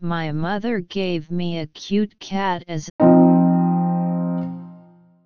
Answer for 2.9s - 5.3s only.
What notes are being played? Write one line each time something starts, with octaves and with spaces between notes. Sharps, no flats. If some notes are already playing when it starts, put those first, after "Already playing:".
F3 C4 D#4